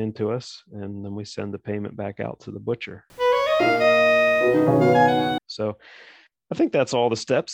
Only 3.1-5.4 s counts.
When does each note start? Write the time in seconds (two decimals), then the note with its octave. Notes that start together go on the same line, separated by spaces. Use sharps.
3.19 B4
3.33 C#5
3.46 D#5
3.60 A#2 A#3 F5
3.80 D#5
4.41 B2 B3
4.54 D#3 D#4
4.67 C#3 C#4
4.80 B2 B3 F5
4.94 G#5
5.08 F#5
5.21 F#5